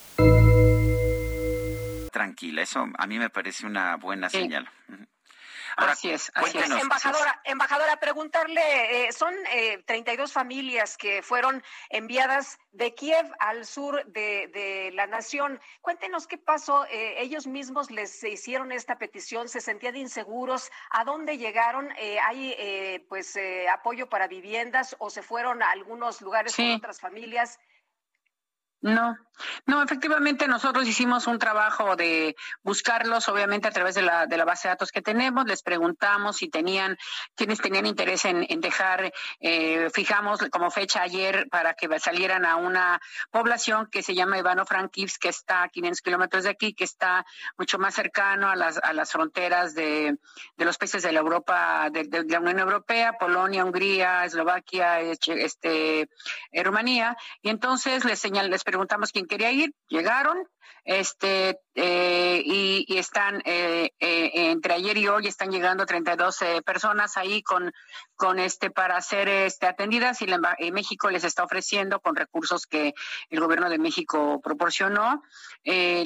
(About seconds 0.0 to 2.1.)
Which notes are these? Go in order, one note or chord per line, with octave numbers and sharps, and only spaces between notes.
A1 D#4 B4 E6 C7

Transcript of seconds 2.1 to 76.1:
tranquila. Eso a mí me parece una buena señal así es, así es. Embajadora, embajadora, preguntarle, eh, son eh, 32 familias que fueron enviadas de Kiev al sur de, de la nación. Cuéntenos qué pasó. Eh, ellos mismos les hicieron esta petición, se sentían inseguros. ¿A dónde llegaron? Eh, ¿Hay eh, pues eh, apoyo para viviendas o se fueron a algunos lugares con otras familias? No, no, efectivamente nosotros hicimos un trabajo de buscarlos, obviamente a través de la, de la base de datos que tenemos, les preguntamos si tenían, quienes tenían interés en, en dejar, eh, fijamos como fecha ayer para que salieran a una población que se llama Ivano Frankivsk, que está a 500 kilómetros de aquí, que está mucho más cercano a las, a las fronteras de, de los países de la Europa, de, la Unión Europea, Polonia, Hungría, Eslovaquia, este, eh, Rumanía, y entonces les señal, les quién quería ir, llegaron, este, eh, y, están, eh, eh, entre ayer y hoy están llegando 32 eh, personas ahí con, con este, para ser este, atendidas y, la, México les está ofreciendo con recursos que el gobierno de México proporcionó, eh,